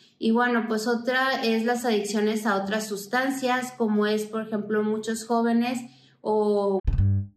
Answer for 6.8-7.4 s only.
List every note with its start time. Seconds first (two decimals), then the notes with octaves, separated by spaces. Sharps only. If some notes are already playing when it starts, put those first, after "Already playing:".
6.87 B2
6.93 C3
6.98 G2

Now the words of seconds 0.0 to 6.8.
Y bueno, pues otra es las adicciones a otras sustancias, como es, por ejemplo, muchos jóvenes o